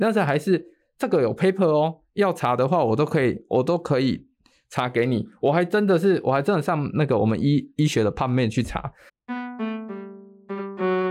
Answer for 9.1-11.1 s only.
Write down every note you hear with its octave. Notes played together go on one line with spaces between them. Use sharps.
B3
A3
G3
G3
F#3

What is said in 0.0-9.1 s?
但是还是 这个有 paper 哦，要查的话，我都可以，我都可以 查给你。我还真的是，我还真的上那个我们医医学的 PubMed 去查，